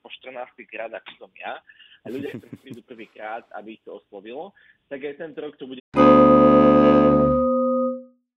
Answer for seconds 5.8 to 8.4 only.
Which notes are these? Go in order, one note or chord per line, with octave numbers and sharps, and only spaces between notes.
D2 B3 C5 D#6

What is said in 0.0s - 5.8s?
po 14 krát, ako som ja, a ľudia, ktorí idú prvýkrát, aby ich to oslovilo, tak aj tento rok to bude